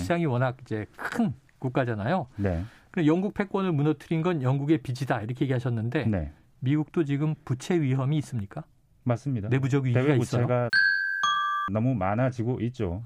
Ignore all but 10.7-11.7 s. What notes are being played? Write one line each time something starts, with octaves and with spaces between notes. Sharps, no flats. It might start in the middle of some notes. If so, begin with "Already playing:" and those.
G6 G#6
D6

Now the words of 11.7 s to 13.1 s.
너무 많아지고 있죠.